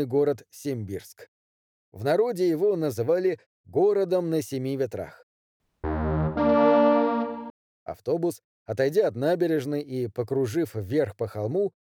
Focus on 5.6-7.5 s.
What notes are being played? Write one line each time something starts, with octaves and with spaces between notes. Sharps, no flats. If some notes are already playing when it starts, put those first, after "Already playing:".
D#2
A#3 D4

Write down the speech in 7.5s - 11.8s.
Автобус, отойдя от набережной и покружив вверх по холму,